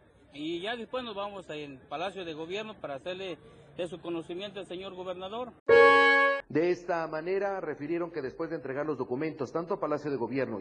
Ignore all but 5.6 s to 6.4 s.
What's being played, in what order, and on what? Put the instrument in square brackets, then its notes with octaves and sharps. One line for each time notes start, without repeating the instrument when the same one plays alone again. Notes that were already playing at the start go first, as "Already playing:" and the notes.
[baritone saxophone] C#4 [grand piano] A#4 [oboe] C#5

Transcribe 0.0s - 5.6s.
y ya después nos vamos al Palacio de Gobierno para hacerle de su conocimiento al señor gobernador.